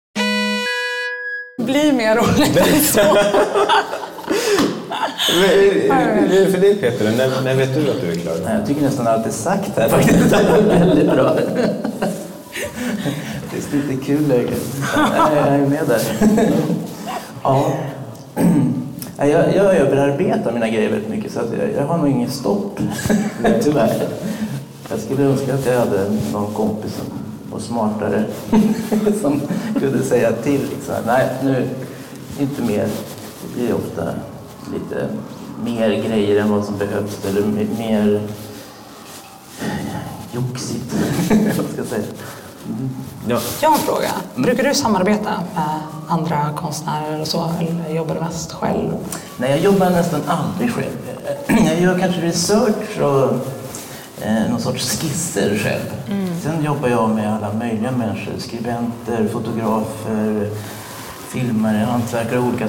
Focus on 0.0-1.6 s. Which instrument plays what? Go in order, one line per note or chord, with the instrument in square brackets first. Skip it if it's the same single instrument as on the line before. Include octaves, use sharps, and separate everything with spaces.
[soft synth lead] G#3 [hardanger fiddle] B4
[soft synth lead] G#6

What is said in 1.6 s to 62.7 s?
blir mer roligt än så. Men, hur är det för dig Peter? När, när vet du att du är klar? Nej, jag tycker nästan allt är sagt här faktiskt. Det var väldigt bra. Det är lite kul längre. Jag är med där. Ja. Jag, jag överarbetar mina grejer väldigt mycket så att jag, jag har nog ingen stopp. Tyvärr. Jag skulle önska att jag hade någon kompis som var smartare. Som kunde säga till. Liksom. Nej, nu inte mer. Det blir ofta lite mer grejer än vad som behövs. Eller me- mer joxigt. vad ska jag säga. Ja. Jag har en fråga. Brukar du samarbeta med andra konstnärer och så, eller jobbar du mest själv? Nej, jag jobbar nästan aldrig själv. Jag gör kanske research och eh, någon sorts skisser själv. Sen jobbar jag med alla möjliga människor. Skribenter, fotografer, filmare, hantverkare av olika